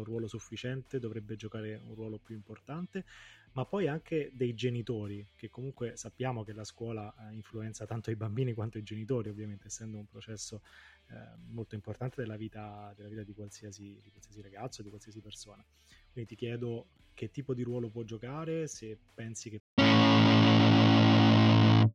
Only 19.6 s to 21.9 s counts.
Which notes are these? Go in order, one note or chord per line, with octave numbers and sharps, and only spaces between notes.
A2 C#4